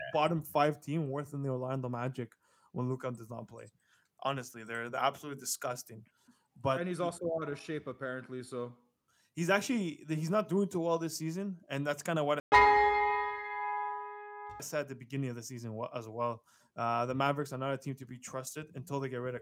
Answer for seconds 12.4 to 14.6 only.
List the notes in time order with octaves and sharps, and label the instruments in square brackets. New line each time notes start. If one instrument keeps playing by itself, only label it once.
[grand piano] G#4 G#5 B5 A#6 C7